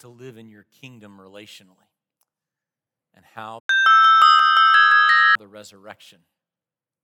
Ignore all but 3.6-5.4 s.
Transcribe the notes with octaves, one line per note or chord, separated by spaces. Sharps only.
G6
E6
E6
D#6
D#6
E6
G#6
G#6
A#6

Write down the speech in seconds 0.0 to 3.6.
to live in your kingdom relationally? And how